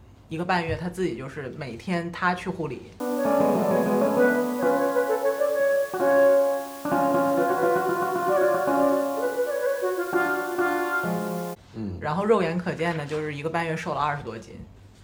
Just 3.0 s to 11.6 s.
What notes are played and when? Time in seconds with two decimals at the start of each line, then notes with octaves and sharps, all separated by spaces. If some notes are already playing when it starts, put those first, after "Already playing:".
Already playing: B3 D4
3.17 C#5
3.25 A3 C#4 D5
3.40 G#3 B3
3.55 F#3 A3
3.62 D5
3.71 G#3 B3 C#5
3.86 G#3 B3 C#5
4.01 A3 C#4 C#5
4.17 B3 D4 B4
4.58 C#5
4.62 C#4 F4 B4
4.78 C#5
4.94 B4
5.08 A4
5.23 C#5
5.39 D5
5.54 C#5
5.93 F#4
6.00 C#4 F4 C#5
6.85 D4
6.92 C#4 F4
7.14 C#4 F4
7.37 F4 B4
7.46 C#5
7.50 F#4 B4
7.63 F4
7.76 F#4
7.89 F4
8.02 F#4
8.16 F4
8.28 F#4 D5
8.37 C#5
8.41 F4 D5
8.54 F#4
8.67 C#4 F4
8.75 D5
9.17 A4
9.21 B4
9.36 B4
9.46 D5
9.51 C#5
9.61 B4
9.66 C#5
9.82 F#4
9.97 F4
10.13 D4 F4 F#4
10.58 D4 F4 F#4
11.03 F3 G#3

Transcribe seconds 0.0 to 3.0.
一个半月，他自己就是每天他去护理，